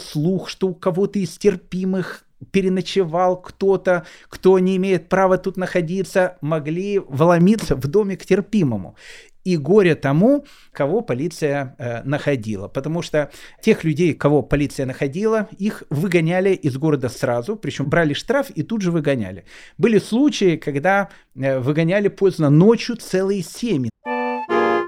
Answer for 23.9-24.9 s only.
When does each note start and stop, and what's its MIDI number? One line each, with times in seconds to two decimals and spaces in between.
24.06 24.36 59
24.06 24.34 74
24.06 24.44 81
24.50 24.77 43
24.50 24.77 46
24.50 24.77 53
24.50 24.76 58
24.50 24.83 65
24.50 24.79 68